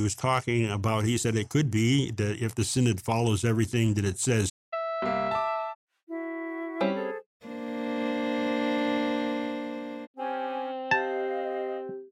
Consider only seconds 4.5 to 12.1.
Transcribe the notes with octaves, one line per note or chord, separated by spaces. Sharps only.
E5
C2 A#3
A5 D6
E4 F#4
G3 C4 C#4
G#4 A4 C5
A#3 D4 C5
C4 C#4 G4 G#5
G4 D#5 F5 A5